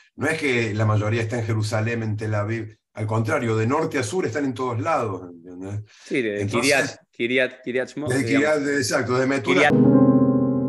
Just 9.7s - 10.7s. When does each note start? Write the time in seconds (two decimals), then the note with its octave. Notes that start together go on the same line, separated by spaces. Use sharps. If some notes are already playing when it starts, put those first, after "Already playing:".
Already playing: C3 D#3 G#3 B3
9.85 C#4
9.93 C4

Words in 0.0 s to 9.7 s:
No es que la mayoría está en Jerusalén, en Tel Aviv. Al contrario, de norte a sur están en todos lados. Sí, de Kiriat, Kiriat, Kiriat exacto, de Metula.